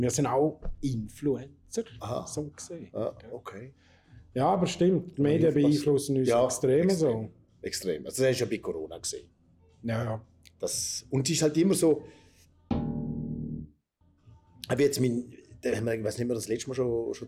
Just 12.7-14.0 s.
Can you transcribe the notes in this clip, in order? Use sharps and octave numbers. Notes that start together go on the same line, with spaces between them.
D#1 D2